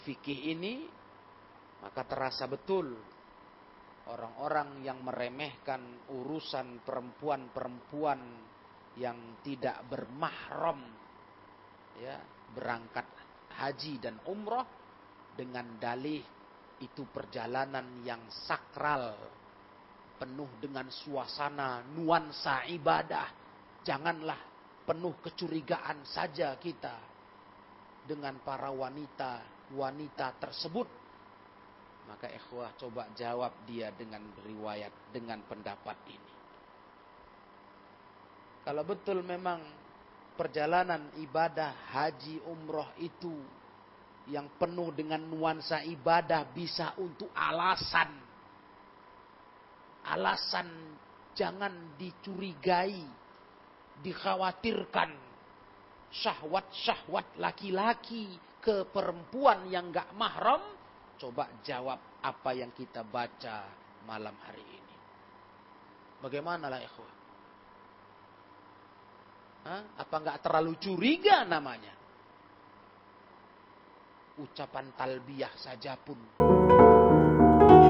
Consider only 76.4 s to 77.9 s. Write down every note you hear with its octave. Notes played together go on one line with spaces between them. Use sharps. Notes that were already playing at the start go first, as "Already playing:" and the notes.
Already playing: D#2 D#3 A4 B4
F#3
B4
D#2 A4
D#3
D#2
G#4
D#3 F#4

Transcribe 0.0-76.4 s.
fikih ini, maka terasa betul orang-orang yang meremehkan urusan perempuan-perempuan yang tidak bermahram ya berangkat haji dan umroh dengan dalih itu perjalanan yang sakral, penuh dengan suasana nuansa ibadah. Janganlah penuh kecurigaan saja kita dengan para wanita-wanita tersebut. Maka ikhwah coba jawab dia dengan riwayat, dengan pendapat ini. Kalau betul memang perjalanan ibadah haji umroh itu yang penuh dengan nuansa ibadah bisa untuk alasan. Alasan jangan dicurigai, dikhawatirkan syahwat-syahwat laki-laki ke perempuan yang gak mahram, Coba jawab apa yang kita baca malam hari ini. Bagaimana lah ikhwah? Hah? Apa nggak terlalu curiga namanya? Ucapan talbiyah saja pun